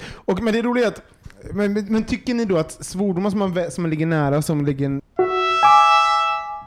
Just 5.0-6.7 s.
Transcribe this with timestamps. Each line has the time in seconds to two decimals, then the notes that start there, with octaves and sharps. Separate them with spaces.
5.19 F#4 E5
5.63 G#5 D6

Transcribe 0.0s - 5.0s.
Och, men det är roligt att men, men, men tycker ni då att svordomar som, man, som ligger nära som ligger